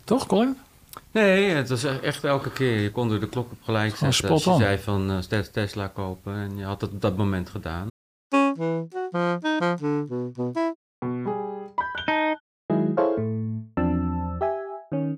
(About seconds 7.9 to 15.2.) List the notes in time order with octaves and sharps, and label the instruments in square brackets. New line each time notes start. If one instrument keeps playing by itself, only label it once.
[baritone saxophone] C#4
E3
F#4
F3
D#4
F3
D3
B2
B2
E4
[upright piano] B2
G3 G#4
B5 G6
F#6 G7
[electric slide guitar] D#4 [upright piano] A5
[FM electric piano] D#3 F#3 G#3 E4 G#4
E4 G#4 A4 C5 C#5 F5
A2 A3
E2 F3 C4 D4 A5 E6
G4 E5 G#5
D#3 C#4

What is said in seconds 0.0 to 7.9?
Toch, Colin? Nee, het was echt elke keer. Je kon er de klok op gelijk Gewoon zetten. Als je spot on. zei van eh, Tes- Tesla kopen en je had het op dat moment gedaan.